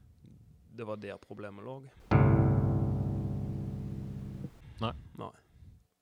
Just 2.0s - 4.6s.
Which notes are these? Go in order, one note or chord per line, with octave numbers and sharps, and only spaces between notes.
G1 C2 A2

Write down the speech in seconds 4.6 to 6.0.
Nei. Nei.